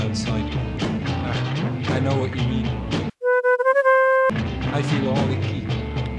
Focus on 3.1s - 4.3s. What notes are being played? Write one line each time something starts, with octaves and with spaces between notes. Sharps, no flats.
B4
B4
B4
C5
C#5
C5